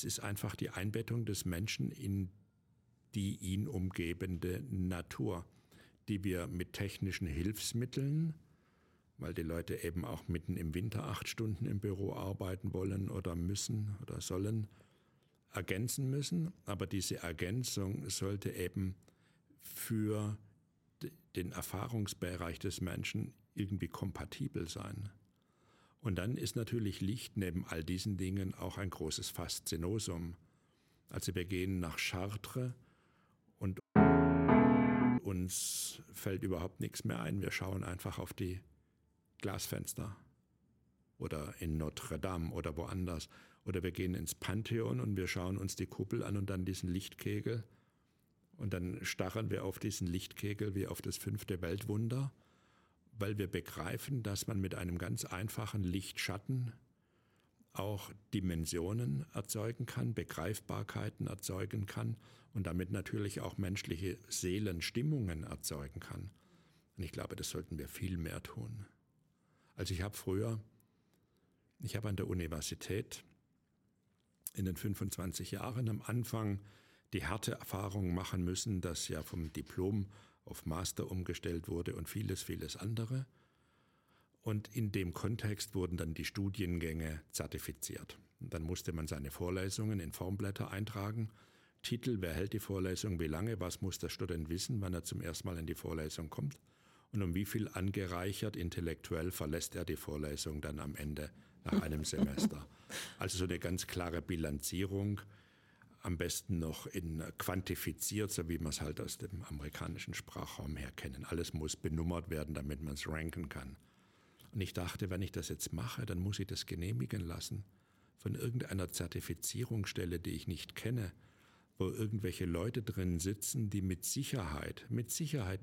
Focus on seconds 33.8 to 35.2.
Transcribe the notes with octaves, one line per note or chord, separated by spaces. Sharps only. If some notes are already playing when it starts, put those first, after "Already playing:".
E2 C#3 A3 F#4
C#2 B2 A3
B2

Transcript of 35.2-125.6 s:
uns fällt überhaupt nichts mehr ein. Wir schauen einfach auf die Glasfenster oder in Notre Dame oder woanders. Oder wir gehen ins Pantheon und wir schauen uns die Kuppel an und dann diesen Lichtkegel. Und dann starren wir auf diesen Lichtkegel wie auf das fünfte Weltwunder, weil wir begreifen, dass man mit einem ganz einfachen Lichtschatten auch Dimensionen erzeugen kann, Begreifbarkeiten erzeugen kann und damit natürlich auch menschliche Seelenstimmungen erzeugen kann. Und ich glaube, das sollten wir viel mehr tun. Also ich habe früher, ich habe an der Universität in den 25 Jahren am Anfang die harte Erfahrung machen müssen, dass ja vom Diplom auf Master umgestellt wurde und vieles, vieles andere. Und in dem Kontext wurden dann die Studiengänge zertifiziert. Dann musste man seine Vorlesungen in Formblätter eintragen. Titel, wer hält die Vorlesung, wie lange, was muss der Student wissen, wann er zum ersten Mal in die Vorlesung kommt und um wie viel angereichert intellektuell verlässt er die Vorlesung dann am Ende nach einem Semester. Also so eine ganz klare Bilanzierung, am besten noch in quantifiziert, so wie wir es halt aus dem amerikanischen Sprachraum her kennen. Alles muss benummert werden, damit man es ranken kann. Und ich dachte, wenn ich das jetzt mache, dann muss ich das genehmigen lassen von irgendeiner Zertifizierungsstelle, die ich nicht kenne, wo irgendwelche Leute drin sitzen, die mit Sicherheit, mit Sicherheit